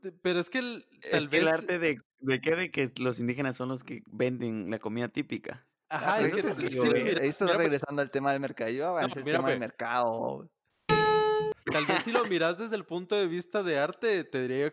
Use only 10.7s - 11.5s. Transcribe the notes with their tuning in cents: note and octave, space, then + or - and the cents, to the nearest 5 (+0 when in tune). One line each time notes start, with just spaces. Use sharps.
A4 -45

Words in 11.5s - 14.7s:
Tal vez si lo miras desde el punto de vista de arte, te diría yo